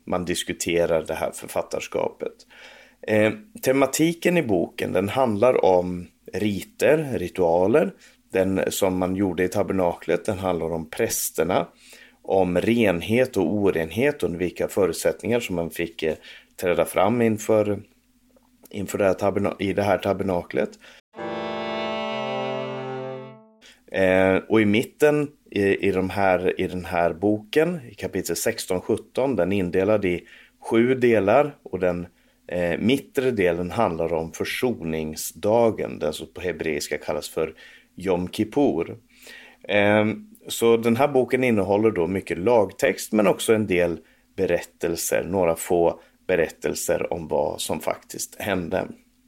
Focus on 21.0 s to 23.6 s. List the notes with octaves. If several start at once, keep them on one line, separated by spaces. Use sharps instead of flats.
F#2 A#2 E3 G3 A3
C3